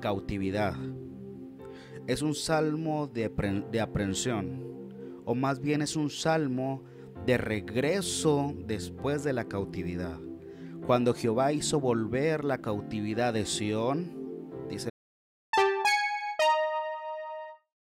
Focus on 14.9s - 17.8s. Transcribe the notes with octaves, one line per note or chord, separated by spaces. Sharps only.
G4 A5
G#5 C#7
D#5 A#5